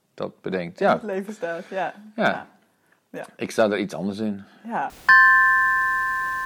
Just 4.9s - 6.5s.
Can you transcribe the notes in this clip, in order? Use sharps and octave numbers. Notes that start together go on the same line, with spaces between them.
C6 G6 A6